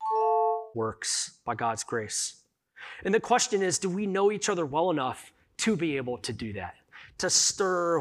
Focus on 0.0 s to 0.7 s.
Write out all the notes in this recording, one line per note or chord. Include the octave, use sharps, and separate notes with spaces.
A4 E5 F5 A5 C#6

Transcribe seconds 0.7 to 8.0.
works by God's grace. And the question is do we know each other well enough to be able to do that, to stir